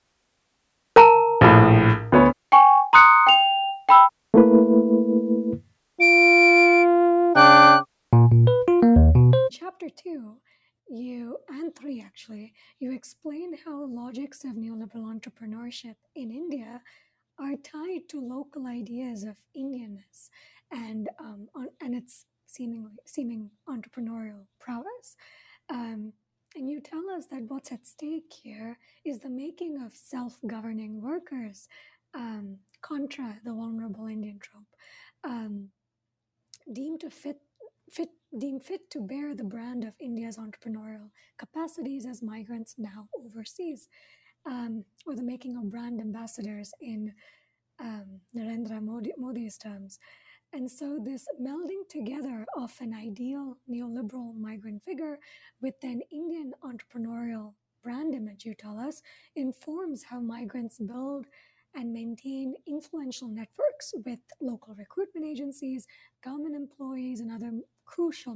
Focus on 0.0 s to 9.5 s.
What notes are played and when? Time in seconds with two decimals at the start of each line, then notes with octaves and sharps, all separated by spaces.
0.96 A#4 A5 A#5
1.41 A#1 A2
2.12 D2 B3 C#5
2.52 G5 G#5 C#6
2.93 A#5 C6 D#6 F#6 C#7
3.27 G5 F7
3.89 G5 B5 E6
4.34 A3 A#3 E4 B4
6.00 F4 D7
7.35 C#3 D4 G5 D6 F#6
8.13 A#2
8.32 A#2
8.47 B4
8.68 F4
8.83 A#3
8.96 D#2
9.15 B2
9.33 C5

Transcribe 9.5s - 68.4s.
chapter two, you and three actually, you explain how logics of neoliberal entrepreneurship in India are tied to local ideas of Indianness and um, on, and its seemingly seeming entrepreneurial prowess. Um, and you tell us that what's at stake here is the making of self-governing workers, um, contra the vulnerable Indian trope, um, deemed to fit fit deemed fit to bear the brand of India's entrepreneurial capacities as migrants now overseas um, or the making of brand ambassadors in um, Narendra Modi, Modi's terms. And so, this melding together of an ideal neoliberal migrant figure with an Indian entrepreneurial brand image, you tell us, informs how migrants build and maintain influential networks with local recruitment agencies, government employees, and other crucial